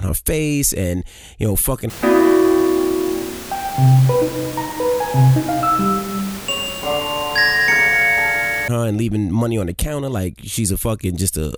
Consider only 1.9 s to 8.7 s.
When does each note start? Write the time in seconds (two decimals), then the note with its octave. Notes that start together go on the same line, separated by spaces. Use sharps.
2.03 A#3 C4 E4 F#4 D5 D#6
3.51 G5
3.78 C3
4.09 B4
4.22 D#4
4.57 A#5
4.80 B4
5.00 G#5
5.14 C3
5.36 D#4
5.49 F5
5.63 E6
5.79 G3
6.48 C#5 F7
6.83 D3 C6
7.36 G#6 A#6
7.68 F5 A#5 C#7
8.18 A5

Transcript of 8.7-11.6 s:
her and leaving money on the counter like she's a fucking just a,